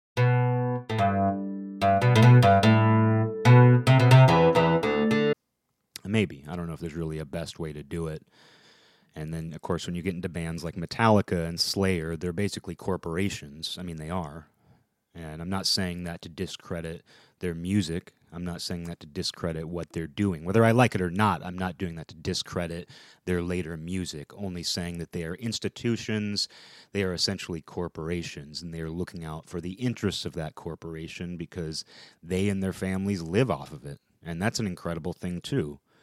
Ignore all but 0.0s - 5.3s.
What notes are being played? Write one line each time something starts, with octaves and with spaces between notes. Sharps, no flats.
B2
A2
G2
G2
B2
A2
B2
G2
A2
B2
C3
B2
C3
E2 E3
E2 E3
D2 D3
D3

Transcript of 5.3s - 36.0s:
Maybe. I don't know if there's really a best way to do it. And then, of course, when you get into bands like Metallica and Slayer, they're basically corporations. I mean, they are. And I'm not saying that to discredit their music. I'm not saying that to discredit what they're doing. Whether I like it or not, I'm not doing that to discredit their later music, only saying that they are institutions, they are essentially corporations, and they are looking out for the interests of that corporation because they and their families live off of it. And that's an incredible thing, too,